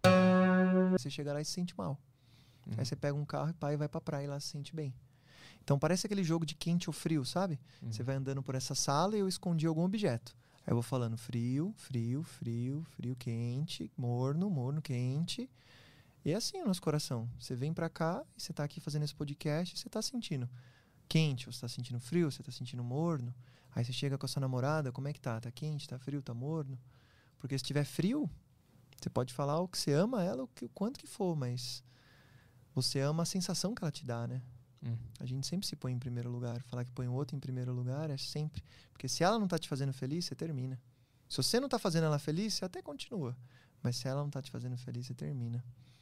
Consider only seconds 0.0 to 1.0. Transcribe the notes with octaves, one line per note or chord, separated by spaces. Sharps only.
F#3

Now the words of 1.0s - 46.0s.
você chega lá e se sente mal. Uhum. Aí você pega um carro e pai vai pra praia e lá se sente bem. Então parece aquele jogo de quente ou frio, sabe? Uhum. Você vai andando por essa sala e eu escondi algum objeto. Aí eu vou falando frio, frio, frio, frio, quente, morno, morno, quente. E é assim o nosso coração. Você vem pra cá e você tá aqui fazendo esse podcast e você tá sentindo quente, ou você tá sentindo frio, você tá sentindo morno. Aí você chega com a sua namorada, como é que tá? Tá quente, tá frio, tá morno? Porque se tiver frio, você pode falar o que você ama ela, o, que, o quanto que for, mas você ama a sensação que ela te dá, né? Hum. A gente sempre se põe em primeiro lugar. Falar que põe o outro em primeiro lugar é sempre. Porque se ela não tá te fazendo feliz, você termina. Se você não tá fazendo ela feliz, você até continua. Mas se ela não tá te fazendo feliz, você termina.